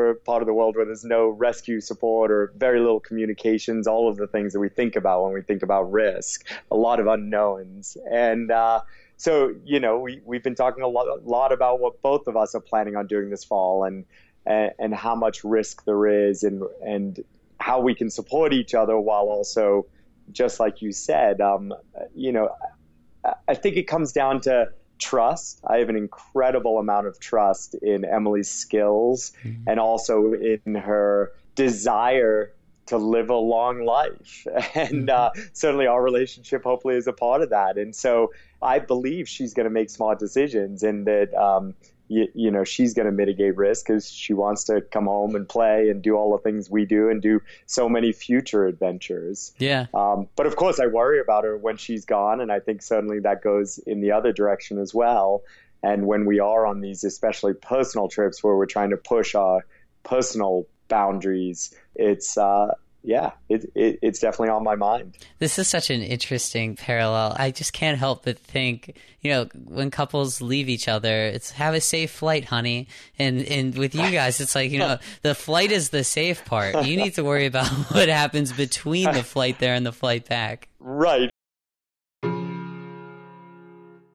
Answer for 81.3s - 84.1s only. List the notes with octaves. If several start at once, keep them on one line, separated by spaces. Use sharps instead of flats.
C#3 F3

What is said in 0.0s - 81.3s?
a part of the world where there's no rescue support or very little communications, all of the things that we think about when we think about risk, a lot of unknowns. And uh, so, you know, we, we've been talking a lot, a lot about what both of us are planning on doing this fall. And and, and how much risk there is and and how we can support each other while also just like you said um, you know I think it comes down to trust. I have an incredible amount of trust in Emily's skills mm-hmm. and also in her desire to live a long life. And mm-hmm. uh, certainly our relationship hopefully is a part of that. And so I believe she's going to make smart decisions and that, um, you, you know, she's going to mitigate risk because she wants to come home and play and do all the things we do and do so many future adventures. Yeah. Um, but of course, I worry about her when she's gone, and I think suddenly that goes in the other direction as well. And when we are on these, especially personal trips where we're trying to push our personal boundaries, it's uh, yeah, it, it, it's definitely on my mind. This is such an interesting parallel. I just can't help but think, you know, when couples leave each other, it's have a safe flight, honey. And and with you guys, it's like, you know, the flight is the safe part. You need to worry about what happens between the flight there and the flight back. Right.